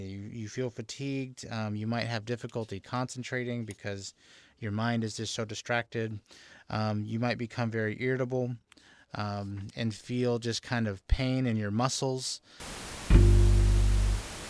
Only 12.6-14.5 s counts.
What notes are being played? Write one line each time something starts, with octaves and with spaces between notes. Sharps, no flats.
G1 F4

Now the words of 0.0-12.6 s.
You, you feel fatigued. Um, you might have difficulty concentrating because your mind is just so distracted. Um, you might become very irritable. Um, and feel just kind of pain in your muscles.